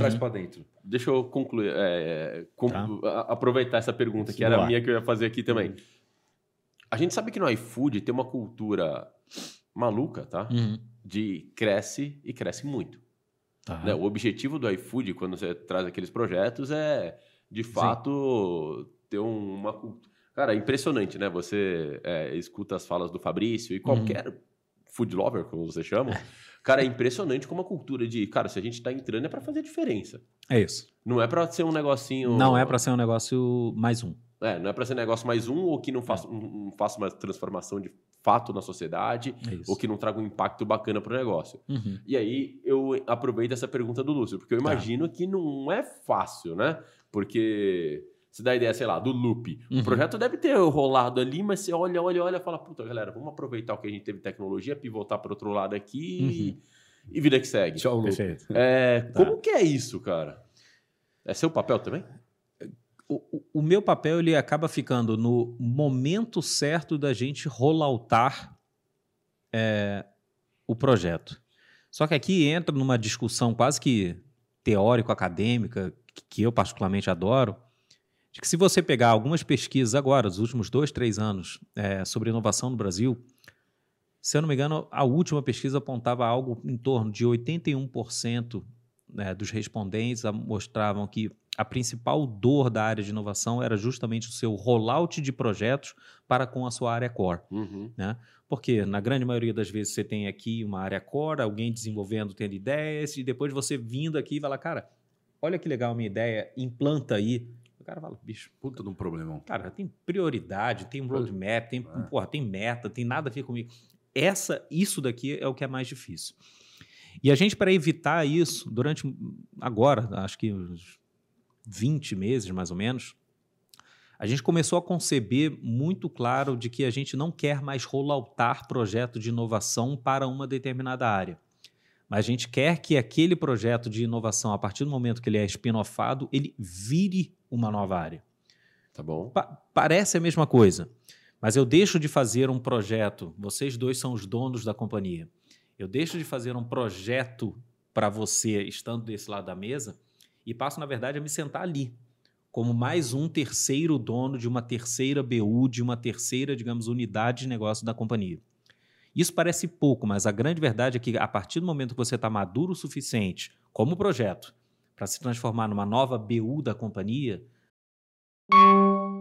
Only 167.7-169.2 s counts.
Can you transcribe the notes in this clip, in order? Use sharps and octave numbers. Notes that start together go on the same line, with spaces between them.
G3 C#6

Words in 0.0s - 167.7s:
traz para dentro? Deixa eu concluir, é, com, tá. aproveitar essa pergunta que era a minha que eu ia fazer aqui também. Uhum. A gente sabe que no iFood tem uma cultura maluca, tá? Uhum. De cresce e cresce muito. Tá. Né? O objetivo do iFood, quando você traz aqueles projetos, é de fato ter um- uma cultura. Cara, é impressionante, né? Você é, escuta as falas do Fabrício e qualquer food lover, como você chama. Cara, é impressionante como a cultura de, cara, se a gente tá entrando é para fazer diferença. É isso. Não é para ser um negocinho. Não é para ser um negócio mais um. É, não é para ser negócio mais um ou que não faça, não- não faça uma transformação de fato na sociedade É ou que não traga um impacto bacana pro negócio. Uhum. E aí eu aproveito essa pergunta do Lúcio, porque eu Tá. imagino que não é fácil, né? Porque se dá a ideia, sei lá, do loop. Uhum. O projeto deve ter rolado ali, mas você olha, olha, olha e fala, puta, galera, vamos aproveitar o que a gente teve tecnologia, pivotar para outro lado aqui e, e vida que segue. Tchau. Perfeito. É, Tá. Como que é isso, cara? É seu papel também? O, o- o meu papel ele acaba ficando no momento certo da gente rolloutar é, o projeto. Só que aqui entra numa discussão quase que teórico-acadêmica, que- que eu particularmente adoro, de que se você pegar algumas pesquisas agora, dos últimos dois, três anos, é, sobre inovação no Brasil, se eu não me engano, a última pesquisa apontava algo em torno de 81% né, dos respondentes mostravam que a principal dor da área de inovação era justamente o seu rollout de projetos para com a sua área core. Uhum. Porque na grande maioria das vezes você tem aqui uma área core, alguém desenvolvendo, tendo ideias, e depois você vindo aqui e fala, cara, olha que legal a minha ideia, implanta aí. O cara fala, bicho, Puta de um problemão. cara, tem prioridade, tem roadmap, tem, porra, tem meta, tem nada a ver comigo. Essa, isso daqui é o que é mais difícil. E a gente, para evitar isso, durante agora, acho que uns 20 meses mais ou menos, a gente começou a conceber muito claro de que a gente não quer mais rolloutar projeto de inovação para uma determinada área. Mas a gente quer que aquele projeto de inovação, a partir do momento que ele é spin-offado, ele vire uma nova área. Tá bom. Pa- parece a mesma coisa, mas eu deixo de fazer um projeto. Vocês dois são os donos da companhia. Eu deixo de fazer um projeto para você estando desse lado da mesa e passo, na verdade, a me sentar ali, como mais um terceiro dono de uma terceira BU, de uma terceira, digamos, unidade de negócio da companhia. Isso parece pouco, mas a grande verdade é que a partir do momento que você está maduro o suficiente como projeto para se transformar numa nova BU da companhia,